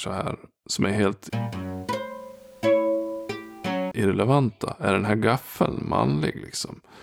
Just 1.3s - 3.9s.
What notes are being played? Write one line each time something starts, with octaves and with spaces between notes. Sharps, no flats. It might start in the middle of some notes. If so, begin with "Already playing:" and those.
A#2 G3
F#2
B4 C5
E4 C#5
G4
F#3 C#4